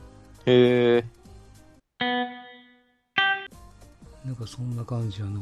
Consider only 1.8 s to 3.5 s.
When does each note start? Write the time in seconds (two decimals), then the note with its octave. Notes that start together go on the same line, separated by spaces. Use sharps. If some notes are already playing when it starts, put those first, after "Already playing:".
2.01 B3
3.18 G4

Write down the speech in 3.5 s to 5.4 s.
なんかそんな感じやね。